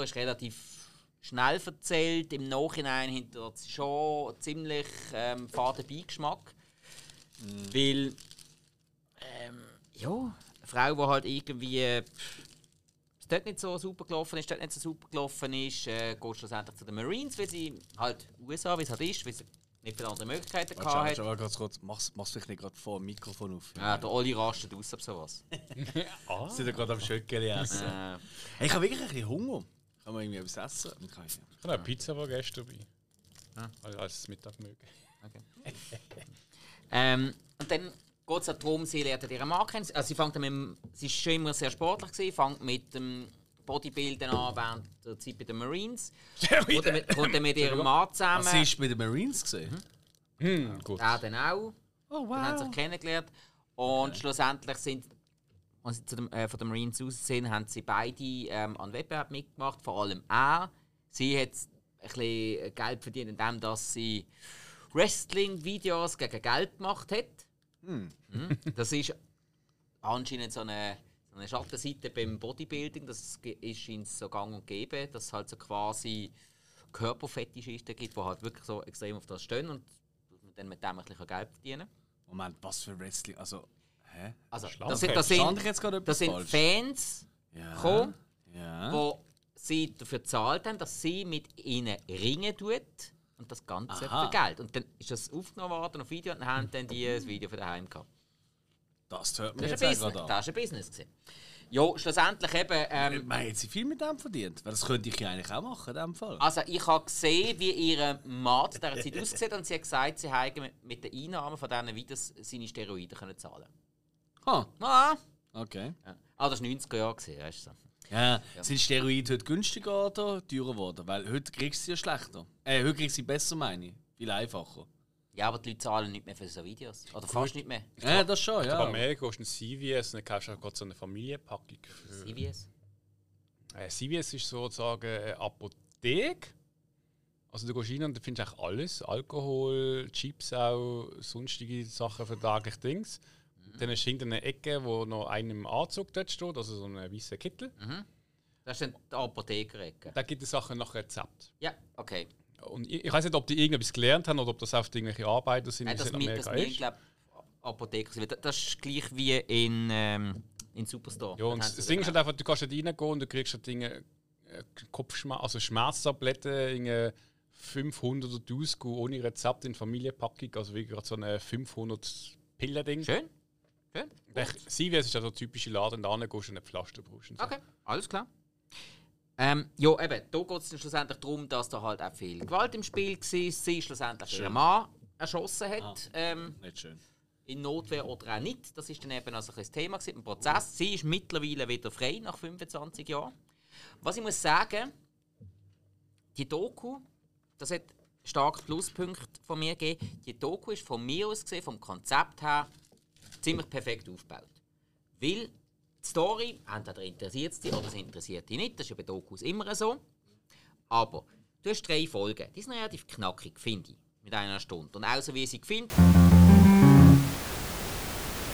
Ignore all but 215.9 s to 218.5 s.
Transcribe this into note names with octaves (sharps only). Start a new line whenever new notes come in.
F2
F2
F2
G3
G3
C#3
F2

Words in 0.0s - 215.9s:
ist relativ schnell erzählt. Im Nachhinein hinter schon ziemlich ähm, faden Beigeschmack. Weil, ähm, ja, eine Frau, die halt irgendwie äh, es dort nicht so super gelaufen ist, dort nicht so super gelaufen ist, äh, geht schlussendlich zu den Marines, weil sie halt USA, wie es halt ist, weil sie nicht viele andere Möglichkeiten Warte, gehabt warte, ganz kurz. Mach's, mach's vielleicht nicht gerade vor dem Mikrofon auf. Ja, der Oli rastet aus ab sowas. Ah. Sie sind gerade am Schöckeli essen. äh, Hey, ich habe wirklich ein bisschen Hunger. Kann man irgendwie etwas essen? Ich kann, Ich habe eine Pizza war gestern dabei. Als- Als Mittag mögen. ähm, und dann geht es darum, sie lernt ihren Mann kennen. Also sie, fängt mit, dem- sie ist schon immer sehr sportlich, gewesen, fängt mit dem Bodybuilding an während der Zeit bei den Marines. Kommt dann mit, kommt dann mit ihrem Mann zusammen. Was ist bei den Marines gesehen? Hm, gut. Er dann auch. Oh Dann haben sie sich kennengelernt. Und schlussendlich sind, als sie zu dem, äh, von den Marines sind, haben sie beide ähm, an Wettbewerb mitgemacht. Vor allem er. Sie hat ein bisschen Geld verdient, indem dass sie Wrestling-Videos gegen Geld gemacht hat. Mhm. Das ist anscheinend so eine, so eine Schattenseite beim Bodybuilding. Das ist ihnen so gang und gäbe, dass es halt so quasi Körperfetischisten gibt, die halt wirklich so extrem auf das stehen und man dann mit dem ein bisschen Geld verdienen. Moment, was für Wrestling? Also, hä? Also, Schlau. das sind, das sind, das sind? Fans, Ja. gekommen, Ja. wo sie dafür gezahlt haben, dass sie mit ihnen ringen tut und das Ganze Aha. für Geld. Und dann ist das aufgenommen worden auf Video und dann haben dann die das Video für daheim gehabt. Das hört man Das jetzt ist ein auch Business. an. Das ist ein Business. gewesen. Ja, schlussendlich eben. Ähm, Man hat sie viel mit dem verdient. Weil das könnte ich ja eigentlich auch machen in dem Fall. also ich habe gesehen, wie ihre Mann zu dieser Zeit aussieht und sie hat gesagt, sie hätten mit den Einnahmen von diesen Videos seine Steroide können zahlen Ah, Ah, okay. ja. ah das war 90er Jahre, weißt du. so. Ja, sind Steroide heute günstiger oder teurer geworden? Weil heute kriegst du sie ja schlechter. Äh, heute kriegst du sie besser, meine ich. Viel einfacher. Ja, aber die Leute zahlen nicht mehr für so Videos. Oder fast nicht mehr. Ja, das schon, ja. mehr kostet ein CVS und dann kaufst du auch gerade so eine Familienpackung. Für, CVS. äh, CVS ist sozusagen eine Apotheke. Also du gehst rein und du findest eigentlich alles. Alkohol, Chips auch, sonstige Sachen für täglich Dings. Dann ist hinter einer Ecke, wo noch einem Anzug dort steht, also so ein weißer Kittel. Das ist dann die Apothekerecke. Da gibt es Sachen nach Rezept. Ja, okay. Und ich, ich weiß nicht, ob die irgendetwas gelernt haben oder ob das oft irgendwelche Arbeiter sind, Nein, das in das Amerika mir ist. glaube Apotheker sind. Das ist gleich wie in, ähm, in Superstore. Ja, und das Ding ist das halt einfach, du kannst nicht reingehen und du kriegst halt Dinge, äh, Kopfschmerz, also Schmerztabletten, irgendwie 500 oder 1000 ohne Rezept in Familienpackung, also wie gerade so eine 500 Pillen-Ding. Schön. Schön. CVS ist ja der typische Laden, da gehst du eine Pflaster brauchst. Und so. Okay, alles klar. Ähm, ja, eben, da geht es schlussendlich darum, dass da halt auch viel Gewalt im Spiel war. Sie schlussendlich ihren Mann erschossen hat. Ähm, Nicht schön. in Notwehr oder auch nicht. Das ist dann eben also ein Thema gewesen, im Prozess. Sie ist mittlerweile wieder frei nach 25 Jahren. Was ich muss sagen, die Doku, das hat stark Pluspunkte von mir gegeben. Die Doku ist von mir aus gesehen, vom Konzept her, ziemlich perfekt aufgebaut. Weil die Story, entweder interessiert es dich oder es interessiert dich nicht, das ist ja bei Dokus immer so. Aber du hast drei Folgen, die sind relativ knackig, finde ich, mit einer Stunde. Und auch so wie sie gefilmt